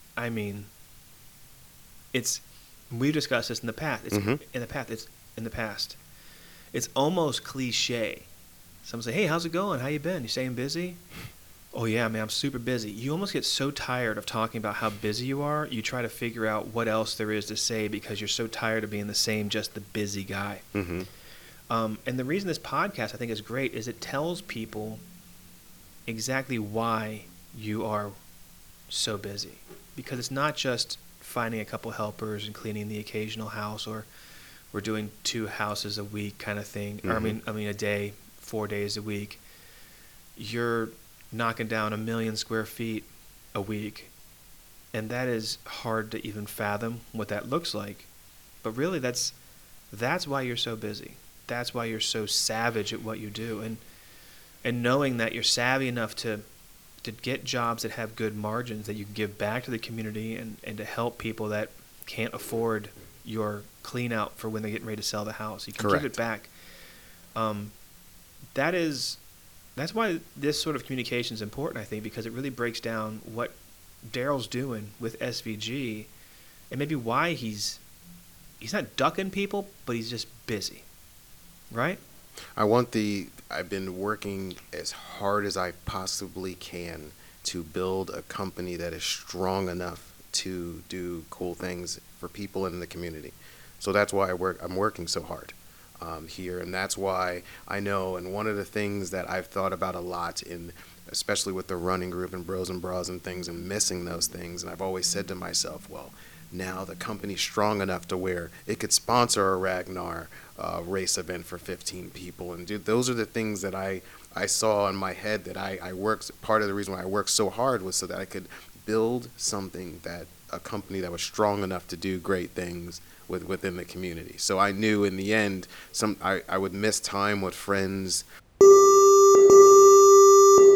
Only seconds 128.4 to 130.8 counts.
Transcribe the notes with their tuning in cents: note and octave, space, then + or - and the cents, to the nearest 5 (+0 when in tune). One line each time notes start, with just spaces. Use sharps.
G4 +10
G4 +10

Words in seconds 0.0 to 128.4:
I mean, it's. We've discussed this in the past. It's Mhm. in the past. It's in the past. It's almost cliche. Someone say, "Hey, how's it going? How you been? You staying busy?" Oh yeah, man, I'm super busy. You almost get so tired of talking about how busy you are, you try to figure out what else there is to say because you're so tired of being the same, just the busy guy. hmm Um, and the reason this podcast I think is great is it tells people exactly why you are so busy. Because it's not just finding a couple helpers and cleaning the occasional house or we're doing two houses a week kind of thing. Or I mm-hmm. mean I mean a day, four days a week. You're knocking down a million square feet a week. And that is hard to even fathom what that looks like. But really that's that's why you're so busy. That's why you're so savage at what you do. And and knowing that you're savvy enough to to get jobs that have good margins that you can give back to the community and, and to help people that can't afford your clean out for when they're getting ready to sell the house. You can give it back. Um, that is that's why this sort of communication is important, I think, because it really breaks down what Darrell's doing with SVG and maybe why he's he's not ducking people, but he's just busy. Right? I want the. I've been working as hard as I possibly can to build a company that is strong enough to do cool things for people in the community. So that's why I work. I'm working so hard um, here, and that's why I know. And one of the things that I've thought about a lot in especially with the running group and bros and bras and things, and missing those things. And I've always said to myself, well, now the company's strong enough to where it could sponsor a Ragnar uh, race event for 15 people. And dude, those are the things that I, I saw in my head that I, I worked. Part of the reason why I worked so hard was so that I could build something that a company that was strong enough to do great things with within the community. So I knew in the end, some I, I would miss time with friends